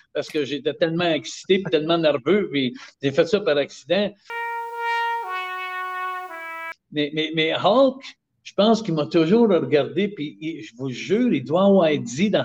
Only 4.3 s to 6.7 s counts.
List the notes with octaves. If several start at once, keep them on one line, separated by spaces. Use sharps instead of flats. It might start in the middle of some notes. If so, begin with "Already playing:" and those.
Already playing: A#4
A#4
F#4
E4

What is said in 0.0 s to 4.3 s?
parce que j'étais tellement excité, puis tellement nerveux, puis j'ai fait ça par accident.